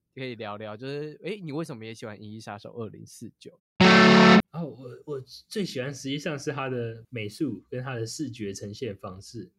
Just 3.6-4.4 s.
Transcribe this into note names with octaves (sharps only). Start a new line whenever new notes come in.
F#3 A3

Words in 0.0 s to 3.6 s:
可以聊聊，就是哎，你为什么也喜欢《银翼杀手二零四九》？